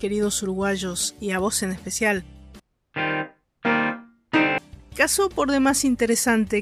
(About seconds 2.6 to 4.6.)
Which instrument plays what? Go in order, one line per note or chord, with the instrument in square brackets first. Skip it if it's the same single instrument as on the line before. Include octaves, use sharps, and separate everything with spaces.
[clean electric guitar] D#3 G3 C4 F4
[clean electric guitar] D#3 G3 C4 F4 [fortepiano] A#3
[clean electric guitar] D3 G3 C4 [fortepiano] D#4